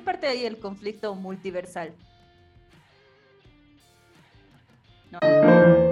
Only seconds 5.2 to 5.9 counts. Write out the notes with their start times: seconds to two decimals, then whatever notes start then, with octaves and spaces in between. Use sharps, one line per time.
5.22 D3 D#5
5.42 F3 A#3 D#4
5.48 C5
5.62 E2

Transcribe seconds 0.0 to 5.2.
parte hay el conflicto multiversal? No